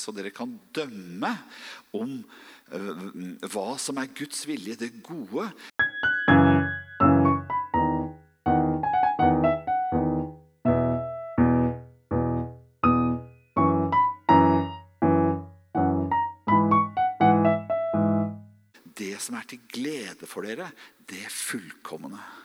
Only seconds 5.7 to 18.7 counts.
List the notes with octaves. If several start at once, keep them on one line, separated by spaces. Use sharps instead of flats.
G#6
F#6
F#2 C#3 E3 G#6
F#2 C#3 E3 E6
C#6
B5
E2 D#3 A#5
E2 D#3 F#5
G#5
F#5
G#5
E2 D#3 F#5
E5
F#5
E2 D#3
E2 B2 E5
E2 B2
E2 B2
E2 B2 D#6
F#2 E3 C#6
B5
F#2 E3 A#5
F#2 E3
F#2 E3 F#5
A#5
G#2 E3 B5
C#6
F#5
G#2 E3 F#5
E5
E5
G#2 E3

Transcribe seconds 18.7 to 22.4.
det som er til glede for dere, det fullkomne.